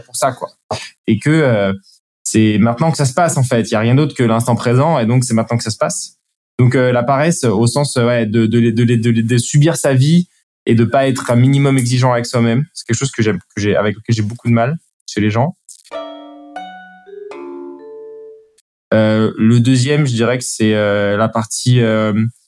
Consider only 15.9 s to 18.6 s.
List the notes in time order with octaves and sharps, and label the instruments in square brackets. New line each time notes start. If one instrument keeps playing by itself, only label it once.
[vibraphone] D4 C#5 F5 [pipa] A#4 D5 E5
[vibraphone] F#3 [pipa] F#5
[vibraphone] G4 G#4
[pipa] D3 [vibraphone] C#4 F4 B5
[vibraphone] A4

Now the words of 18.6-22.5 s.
Euh, le deuxième, je dirais que c'est euh, la partie